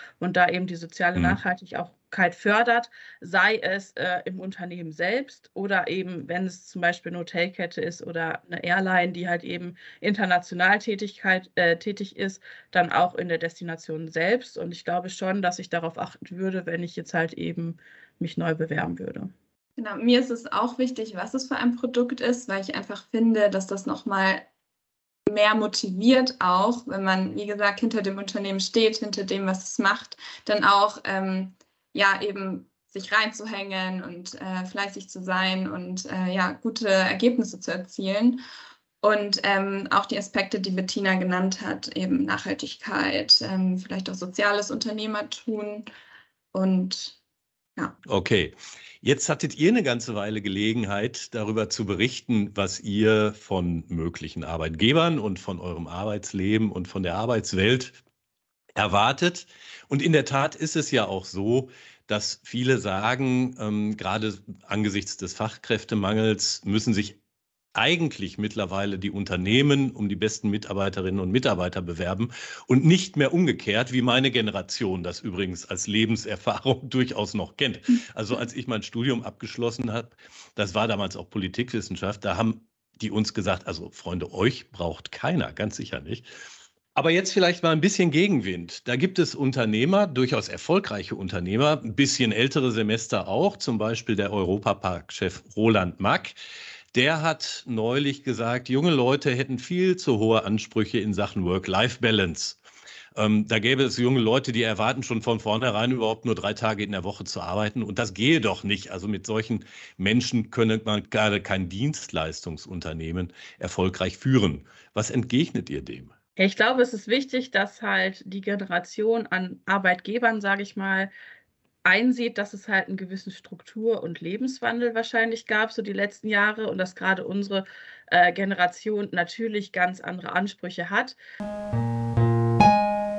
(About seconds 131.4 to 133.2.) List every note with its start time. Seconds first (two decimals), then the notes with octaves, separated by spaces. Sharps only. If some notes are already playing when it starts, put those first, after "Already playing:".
Already playing: G#3
131.73 A#2
132.17 A#2
132.60 G#3 G#5